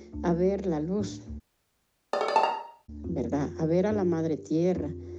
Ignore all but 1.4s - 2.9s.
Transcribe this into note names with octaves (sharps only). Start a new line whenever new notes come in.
D5
A4
D5
A5
A#5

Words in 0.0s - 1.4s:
a ver la luz,